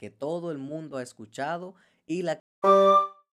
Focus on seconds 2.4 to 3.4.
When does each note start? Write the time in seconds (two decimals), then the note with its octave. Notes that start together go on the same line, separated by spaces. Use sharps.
2.64 G3 D6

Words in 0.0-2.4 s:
que todo el mundo ha escuchado y la